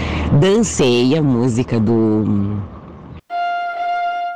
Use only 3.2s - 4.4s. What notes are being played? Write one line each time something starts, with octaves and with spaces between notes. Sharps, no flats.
F5
F5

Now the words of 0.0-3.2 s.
Dancei a música do